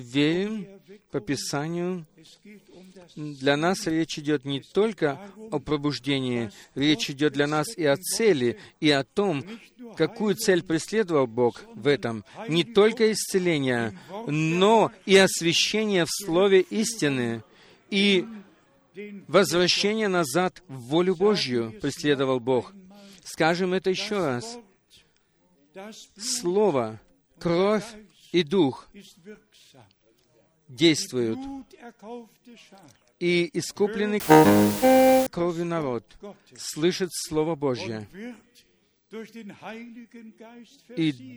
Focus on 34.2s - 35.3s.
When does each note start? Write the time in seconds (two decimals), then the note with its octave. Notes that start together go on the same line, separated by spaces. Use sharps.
34.30 D#3
34.44 G#2
34.82 C4